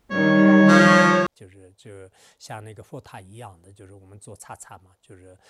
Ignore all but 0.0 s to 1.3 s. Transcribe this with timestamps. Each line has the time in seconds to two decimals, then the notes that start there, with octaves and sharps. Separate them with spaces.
0.11 D#3 G3 C#5
0.68 F3